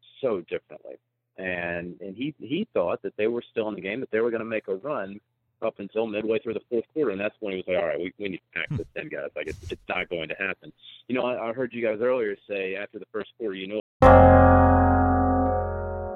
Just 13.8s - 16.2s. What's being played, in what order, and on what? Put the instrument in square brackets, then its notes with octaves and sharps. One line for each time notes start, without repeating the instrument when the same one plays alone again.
[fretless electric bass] F1 [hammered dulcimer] F#3 G#3 A#3 [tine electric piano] C4 [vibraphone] C5 F#5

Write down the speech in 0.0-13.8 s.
so differently. And and he he thought that they were still in the game, that they were going to make a run up until midway through the fourth quarter, and that's when he was like, "All right, we, we need to pack this in, guys. Like it's it's not going to happen." You know, I, I heard you guys earlier say after the first quarter, you know,